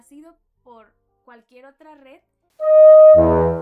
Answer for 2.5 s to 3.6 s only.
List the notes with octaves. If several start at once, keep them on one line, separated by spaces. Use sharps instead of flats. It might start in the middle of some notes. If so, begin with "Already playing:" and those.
D#5
E2